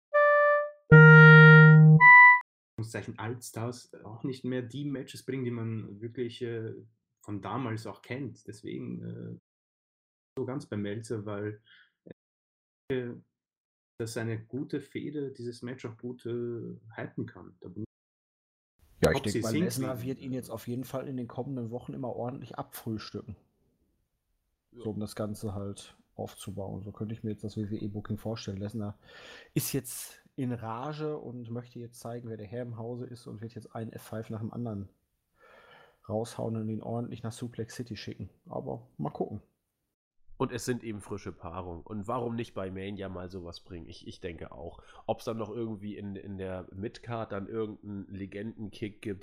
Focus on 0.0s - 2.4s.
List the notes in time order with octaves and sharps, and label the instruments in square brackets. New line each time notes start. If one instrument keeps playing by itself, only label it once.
[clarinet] D5
[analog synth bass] D#3 [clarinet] A#4
[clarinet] B5